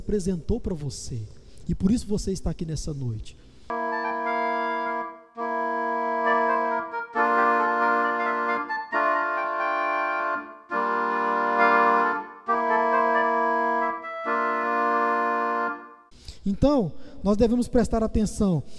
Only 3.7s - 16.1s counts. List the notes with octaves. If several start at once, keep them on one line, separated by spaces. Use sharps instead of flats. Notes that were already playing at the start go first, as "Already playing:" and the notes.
Already playing: A#3 E4
A5
G5
F5
A#3 E4
D5
C5
A#4
A#4
A#3 D4 F4 A4
G4
A4
A#4
D5
F5
E5
F5
A5
A3 D4 F4 A#5
A#5
G5
G5
G3 A#3 D4 F4
F5
A4
A#3 E4 G4
A4
C5
D5
E5
E5
A#3 D4 F4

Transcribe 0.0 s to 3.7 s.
apresentou para você, e por isso você está aqui nessa noite.